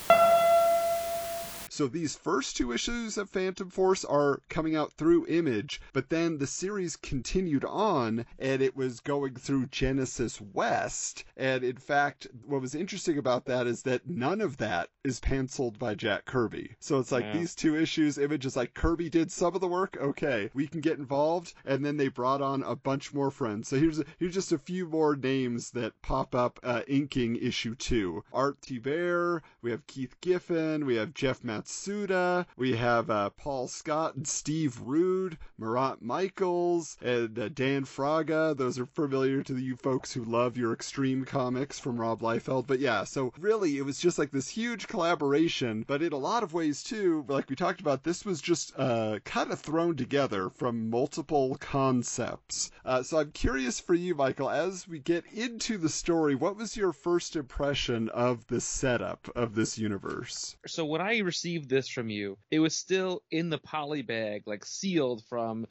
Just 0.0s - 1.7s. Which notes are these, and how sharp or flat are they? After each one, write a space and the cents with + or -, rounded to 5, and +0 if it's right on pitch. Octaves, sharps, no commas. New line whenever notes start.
E5 +45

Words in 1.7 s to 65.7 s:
So these first two issues of Phantom Force are coming out through Image, but then the series continued on and it was going through Genesis West. And in fact, what was interesting about that is that none of that is penciled by Jack Kirby. So it's like Yeah. these two issues, Image is like Kirby did some of the work. Okay, we can get involved, and then they brought on a bunch more friends. So here's here's just a few more names that pop up uh, inking issue two. Art Thibert, we have Keith Giffen, we have Jeff Matsuda, we have uh, Paul Scott and Steve Rude, Marat Mychaels, and uh, Dan Fraga. Those are familiar to you folks who love your extreme comics from Rob Liefeld. But yeah, so really it was just like this huge collaboration, but in a lot of ways too, like we talked about, this was just uh, kind of thrown together from multiple concepts. Uh, so I'm curious for you, Michael, as we get into the story, what was your first impression of the setup of this universe? So when I received this from you, it was still in the poly bag, like sealed from